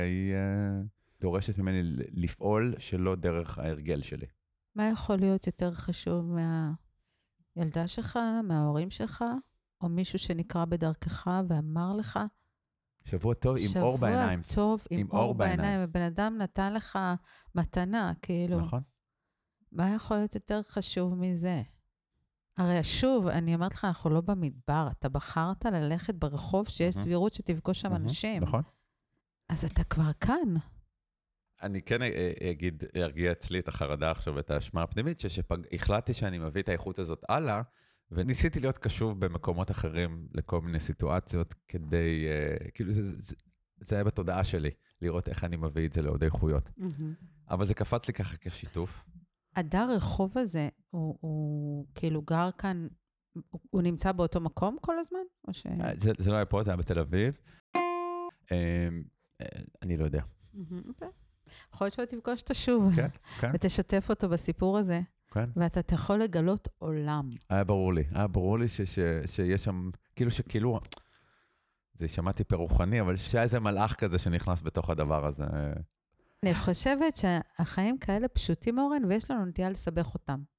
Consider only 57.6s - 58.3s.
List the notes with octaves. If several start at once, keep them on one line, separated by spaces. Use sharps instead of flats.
F4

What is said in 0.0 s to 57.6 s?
היא uh, דורשת ממני לפעול שלא דרך ההרגל שלי. מה יכול להיות יותר חשוב מהילדה שלך, מההורים שלך, או מישהו שנקרא בדרכך ואמר לך, שבוע טוב עם אור בעיניים. שבוע טוב עם, עם אור, אור בעיניים. בעיניים. הבן אדם נתן לך מתנה, כאילו, נכון? מה יכול להיות יותר חשוב מזה? הרי שוב, אני אומרת לך, אנחנו לא במדבר, אתה בחרת ללכת ברחוב שיש. סבירות שתפגוש שם אנשים. נכון. אז אתה כבר כאן. אני כן אה, אגיד, ארגיע אצלי את החרדה עכשיו ואת האשמה הפנימית, שהחלטתי שאני מביא את האיכות הזאת הלאה, וניסיתי להיות קשוב במקומות אחרים לכל מיני סיטואציות, כדי, אה, כאילו זה, זה, זה היה בתודעה שלי, לראות איך אני מביא את זה לעוד איכויות. אבל זה קפץ לי ככה כשיתוף. הדר רחוב הזה, הוא, הוא כאילו גר כאן, הוא, הוא נמצא באותו מקום כל הזמן? או ש... אה, זה, זה לא היה פה, זה היה בתל אביב.